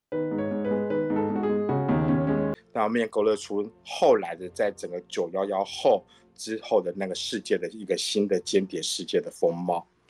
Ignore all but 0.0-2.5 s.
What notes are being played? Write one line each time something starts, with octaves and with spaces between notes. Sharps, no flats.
D#3 B4
G#2
C#5
G#2
B4
G#3
D#3 B4
G#2
A4
G#2
F#4
G#4
G#3
C#3 F#4
D#2 D#4
D#2 C#4
G#3 C#4